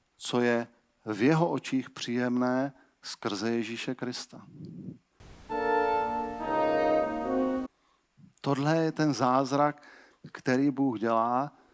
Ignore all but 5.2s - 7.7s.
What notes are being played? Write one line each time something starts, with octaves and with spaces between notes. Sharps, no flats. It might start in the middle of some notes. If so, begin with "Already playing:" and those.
A#3 D4 A4 A#4 A5
C#2 A#3 D#4
C4 F#4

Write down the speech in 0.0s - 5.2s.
co je v jeho očích příjemné skrze Ježíše Krista.